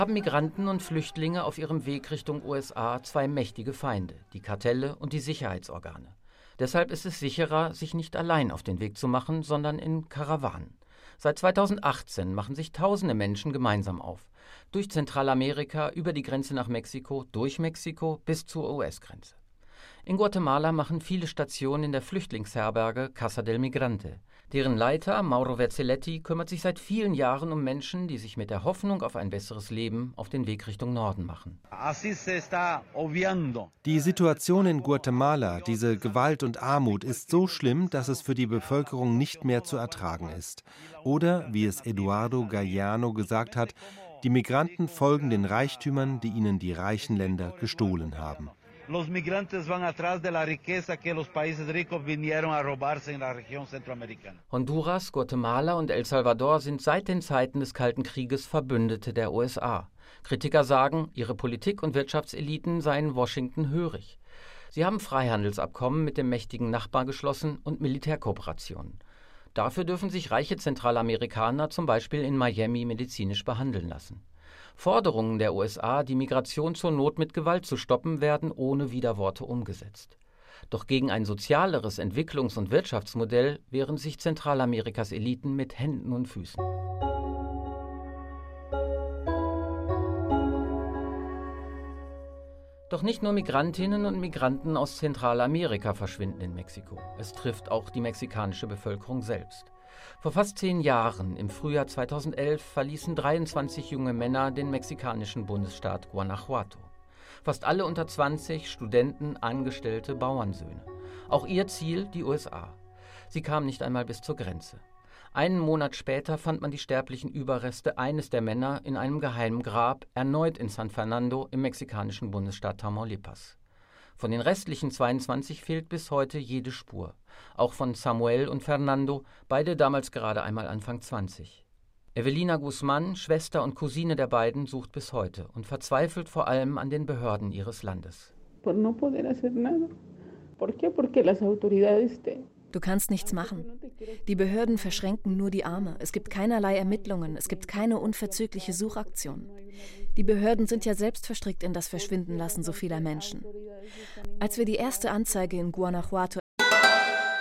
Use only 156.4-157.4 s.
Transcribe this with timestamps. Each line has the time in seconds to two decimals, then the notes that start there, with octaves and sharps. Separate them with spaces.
156.59 B4
156.71 E5
156.83 G5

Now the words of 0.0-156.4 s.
haben Migranten und Flüchtlinge auf ihrem Weg Richtung USA zwei mächtige Feinde, die Kartelle und die Sicherheitsorgane. Deshalb ist es sicherer, sich nicht allein auf den Weg zu machen, sondern in Karawanen. Seit 2018 machen sich tausende Menschen gemeinsam auf. Durch Zentralamerika, über die Grenze nach Mexiko, durch Mexiko bis zur US-Grenze. In Guatemala machen viele Stationen in der Flüchtlingsherberge Casa del Migrante. Deren Leiter Mauro Verzelletti kümmert sich seit vielen Jahren um Menschen, die sich mit der Hoffnung auf ein besseres Leben auf den Weg Richtung Norden machen. Die Situation in Guatemala, diese Gewalt und Armut ist so schlimm, dass es für die Bevölkerung nicht mehr zu ertragen ist. Oder, wie es Eduardo Galliano gesagt hat, die Migranten folgen den Reichtümern, die ihnen die reichen Länder gestohlen haben. Los migrantes van atrás de la riqueza que los países ricos vinieron a robarse en la región centroamericana. Honduras, Guatemala und El Salvador sind seit den Zeiten des Kalten Krieges Verbündete der USA. Kritiker sagen, ihre Politik und Wirtschaftseliten seien Washington hörig. Sie haben Freihandelsabkommen mit dem mächtigen Nachbar geschlossen und Militärkooperationen. Dafür dürfen sich reiche Zentralamerikaner zum Beispiel in Miami medizinisch behandeln lassen. Forderungen der USA, die Migration zur Not mit Gewalt zu stoppen, werden ohne Widerworte umgesetzt. Doch gegen ein sozialeres Entwicklungs- und Wirtschaftsmodell wehren sich Zentralamerikas Eliten mit Händen und Füßen. Doch nicht nur Migrantinnen und Migranten aus Zentralamerika verschwinden in Mexiko. Es trifft auch die mexikanische Bevölkerung selbst. Vor fast zehn Jahren, im Frühjahr 2011, verließen 23 junge Männer den mexikanischen Bundesstaat Guanajuato. Fast alle unter 20 Studenten, Angestellte, Bauernsöhne. Auch ihr Ziel die USA. Sie kamen nicht einmal bis zur Grenze. Einen Monat später fand man die sterblichen Überreste eines der Männer in einem geheimen Grab, erneut in San Fernando im mexikanischen Bundesstaat Tamaulipas. Von den restlichen 22 fehlt bis heute jede Spur. Auch von Samuel und Fernando, beide damals gerade einmal Anfang 20. Evelina Guzman, Schwester und Cousine der beiden, sucht bis heute und verzweifelt vor allem an den Behörden ihres Landes. Por no poder hacer nada. ¿Por qué? Porque las autoridades te, Du kannst nichts machen. Die Behörden verschränken nur die Arme. Es gibt keinerlei Ermittlungen. Es gibt keine unverzügliche Suchaktion. Die Behörden sind ja selbst verstrickt in das Verschwindenlassen so vieler Menschen. Als wir die erste Anzeige in Guanajuato